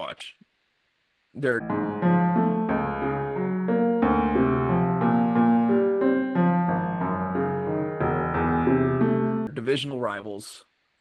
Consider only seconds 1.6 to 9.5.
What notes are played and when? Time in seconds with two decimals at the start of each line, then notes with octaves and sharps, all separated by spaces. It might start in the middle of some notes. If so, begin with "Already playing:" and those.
Already playing: A1
1.70 G#2
2.02 F3
2.36 A3
2.69 C#2
3.02 C#3
3.36 F#3
3.68 A#3
4.02 D2
4.35 C3
4.69 F3
5.01 A#2
5.36 A#2
5.69 G3
6.01 C4
6.35 F3
6.68 G#1
7.01 F#2
7.35 C#3
7.67 D#3
8.00 E1
8.34 E2
8.67 C3
9.01 A3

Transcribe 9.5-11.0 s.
divisional rivals.